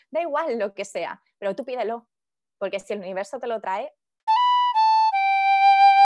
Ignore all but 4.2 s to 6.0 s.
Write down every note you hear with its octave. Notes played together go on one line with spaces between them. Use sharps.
A5
B5
A5
G5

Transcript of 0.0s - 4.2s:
Da igual lo que sea, pero tú pídelo, porque si el universo te lo trae,